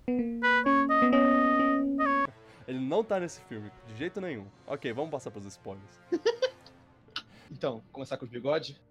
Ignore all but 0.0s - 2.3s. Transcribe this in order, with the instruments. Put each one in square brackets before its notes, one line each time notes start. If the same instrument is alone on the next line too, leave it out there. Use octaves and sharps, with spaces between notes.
[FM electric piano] B3
A#3
[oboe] B4
[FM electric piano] C#4 [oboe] C#5
[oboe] D#5
[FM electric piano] B3
[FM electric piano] C#4 [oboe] D#5
[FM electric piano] C#4
[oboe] D#5
C#5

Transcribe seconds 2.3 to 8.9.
Ele não tá nesse filme, de jeito nenhum. Ok, vamos passar pros spoilers. Então, começar com os bigodes.